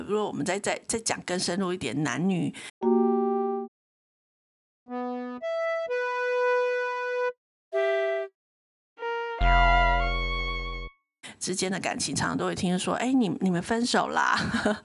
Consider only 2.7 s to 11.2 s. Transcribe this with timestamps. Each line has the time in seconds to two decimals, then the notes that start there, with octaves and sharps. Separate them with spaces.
2.83 A#3 F#4 G4
4.89 B3
5.42 E5
5.89 B4
7.73 G4 E5
8.99 A#4
9.41 F1 F5 B5
10.02 C#6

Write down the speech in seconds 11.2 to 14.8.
之间的感情，常常都会听说，哎，你你们分手啦，